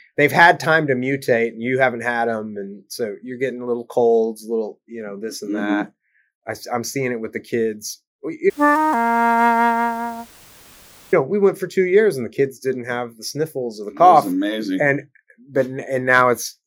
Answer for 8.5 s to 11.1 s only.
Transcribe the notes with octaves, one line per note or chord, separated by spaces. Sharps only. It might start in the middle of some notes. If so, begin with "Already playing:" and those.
D4
D#4
A#3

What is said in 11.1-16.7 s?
know, we went for two years, and the kids didn't have the sniffles or the cough, was amazing. and but and now it's